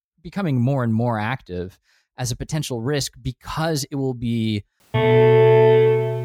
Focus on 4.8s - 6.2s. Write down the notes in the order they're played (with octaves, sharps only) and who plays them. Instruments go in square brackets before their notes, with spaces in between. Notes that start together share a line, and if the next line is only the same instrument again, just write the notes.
[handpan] B2 [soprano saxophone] A3